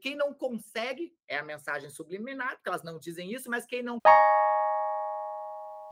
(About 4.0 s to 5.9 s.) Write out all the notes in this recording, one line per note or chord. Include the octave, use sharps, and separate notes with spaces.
D#5 G#5 A#5 C#6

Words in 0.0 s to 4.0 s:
Quem não consegue, é a mensagem subliminar, porque elas não dizem isso, mas quem não